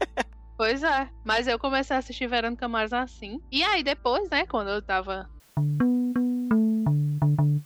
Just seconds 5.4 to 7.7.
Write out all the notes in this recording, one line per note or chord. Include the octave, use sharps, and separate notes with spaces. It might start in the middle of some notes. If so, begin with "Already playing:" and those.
D3
B3
B3
A3
D3
D3
D3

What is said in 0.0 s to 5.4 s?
Pois é. Mas eu comecei a assistir Verônica Mars assim. E aí depois, né, quando eu tava.